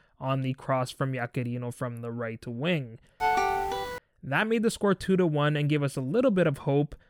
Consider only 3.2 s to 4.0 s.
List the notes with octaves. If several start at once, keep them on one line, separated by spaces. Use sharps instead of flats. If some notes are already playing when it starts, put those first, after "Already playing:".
Already playing: A4 F#5
G4
B4